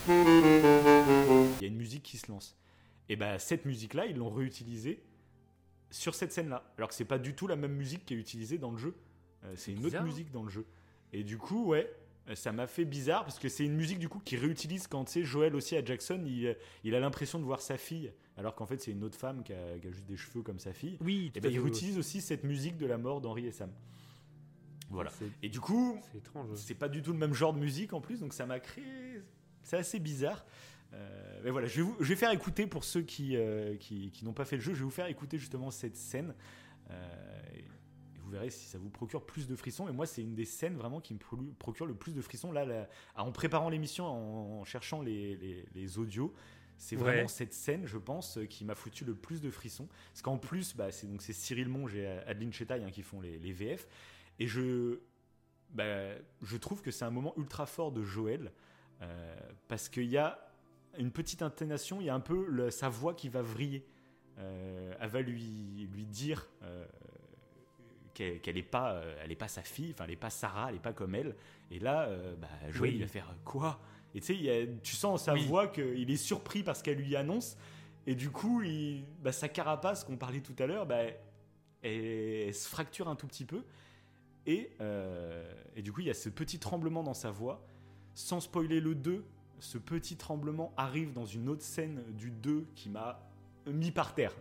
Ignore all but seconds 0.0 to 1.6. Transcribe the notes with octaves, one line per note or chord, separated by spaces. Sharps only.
F3
E3
D#3
D3
D3
C#3
C3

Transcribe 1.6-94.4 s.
y a une musique qui se lance. Et bah cette musique-là, ils l'ont réutilisée sur cette scène-là, alors que c'est pas du tout la même musique qui est utilisée dans le jeu. Euh, c'est une autre musique dans le jeu. Et du coup, ouais, ça m'a fait bizarre parce que c'est une musique du coup qui réutilise quand tu sais Joël aussi à Jackson il, il a l'impression de voir sa fille alors qu'en fait c'est une autre femme qui a, juste des cheveux comme sa fille oui et ben, il réutilise aussi cette musique de la mort d'Henri et Sam voilà. Et du coup, c'est pas du tout le même genre de musique en plus, donc ça m'a créé. C'est assez bizarre. Euh, mais voilà, je vais, vous, je vais faire écouter pour ceux qui, euh, qui, qui n'ont pas fait le jeu, je vais vous faire écouter justement cette scène. Euh, et, vous verrez si ça vous procure plus de frissons. Et moi, c'est une des scènes vraiment qui me procure le plus de frissons. Là, en préparant l'émission, en, cherchant les, les, les audios, C'est vraiment cette scène, je pense, qui m'a foutu le plus de frissons. Parce qu'en plus, bah, c'est donc c'est Cyril Monge et Adeline Chetaille hein, qui font les, les, VF. Et je, bah, je trouve que c'est un moment ultra fort de Joël. Euh, parce qu'il y a une petite intonation, il y a un peu sa voix qui va vriller. Euh, elle va lui, lui dire euh, qu'elle n'est pas, elle est pas sa fille, enfin elle n'est pas Sarah, elle n'est pas comme elle. Et là, bah, Joël il va faire quoi? Et tu sais, tu sens sa voix qu'il est surpris parce qu'elle lui annonce. Et du coup, il, bah, sa carapace qu'on parlait tout à l'heure, bah, elle, se fracture un tout petit peu. Et, et du coup, il y a ce petit tremblement dans sa voix sans spoiler le 2, ce petit tremblement arrive dans une autre scène du 2 qui m'a mis par terre.